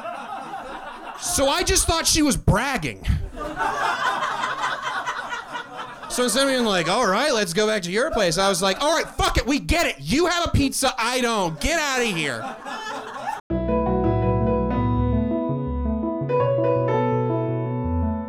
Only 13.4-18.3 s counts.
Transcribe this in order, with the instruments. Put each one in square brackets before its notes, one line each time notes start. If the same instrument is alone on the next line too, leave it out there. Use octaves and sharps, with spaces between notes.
[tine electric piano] B1 [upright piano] E4
[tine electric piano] A3 [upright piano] B4
[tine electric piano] B1 [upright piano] F#4
[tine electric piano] A2 [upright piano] E4
[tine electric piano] B1 [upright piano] B4
[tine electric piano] A3
[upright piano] B4
[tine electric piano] B1
[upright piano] B3
[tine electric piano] A2
C#2
A3
E4
C#3
C#2
A3
E4
C#3
[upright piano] B4
[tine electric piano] B2 [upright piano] C#5
[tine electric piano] E4
[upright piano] B4
[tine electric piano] B2
[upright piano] A4
[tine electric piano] B3
B2
E4
B2
B3
E2
A3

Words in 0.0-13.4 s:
So I just thought she was bragging. So instead of being like, all right, let's go back to your place, I was like, all right, fuck it, we get it. You have a pizza, I don't. Get out of here.